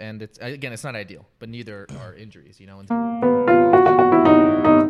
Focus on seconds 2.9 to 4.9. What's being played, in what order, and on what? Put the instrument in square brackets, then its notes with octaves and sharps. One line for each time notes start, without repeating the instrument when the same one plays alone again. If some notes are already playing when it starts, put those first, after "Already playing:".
Already playing: [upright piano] A#3
B3
F4
F#4
F#4
F#4
E4
D#4
D#4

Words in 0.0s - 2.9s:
and it's again, it's not ideal, but neither are injuries. You know, and